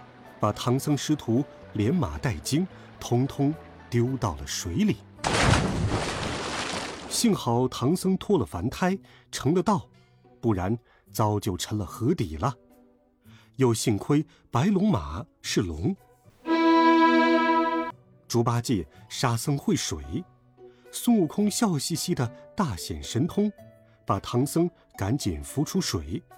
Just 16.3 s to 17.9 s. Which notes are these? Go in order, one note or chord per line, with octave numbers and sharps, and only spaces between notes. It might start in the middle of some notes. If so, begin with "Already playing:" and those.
B3 E4